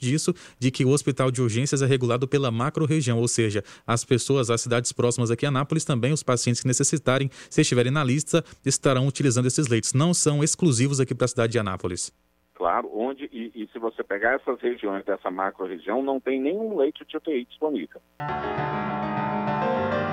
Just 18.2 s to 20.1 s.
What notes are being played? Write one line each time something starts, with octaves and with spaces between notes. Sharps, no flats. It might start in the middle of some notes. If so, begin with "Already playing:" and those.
Already playing: D3
D2
D#4 G#4
D3
G#3
D3
D#4
D3
G#3
D3
A#3 C5
G2
D#3 D5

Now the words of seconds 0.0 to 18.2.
disso, de que o hospital de urgências é regulado pela macro-região, ou seja, as pessoas, as cidades próximas aqui a Anápolis, também os pacientes que necessitarem, se estiverem na lista, estarão utilizando esses leitos. Não são exclusivos aqui para a cidade de Anápolis claro, onde, e, e, se você pegar essas regiões dessa macro-região, não tem nenhum leito de UTI disponível.